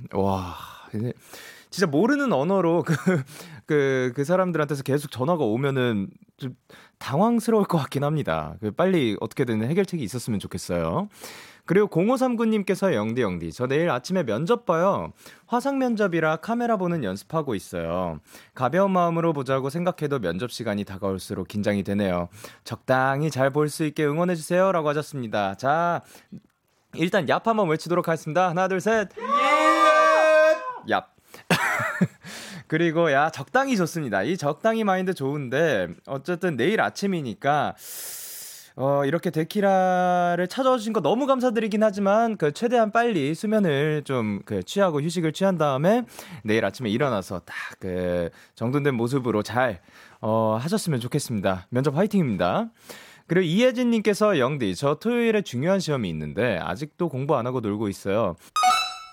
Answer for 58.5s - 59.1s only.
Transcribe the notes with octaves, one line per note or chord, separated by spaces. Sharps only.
D#6
F#5
E6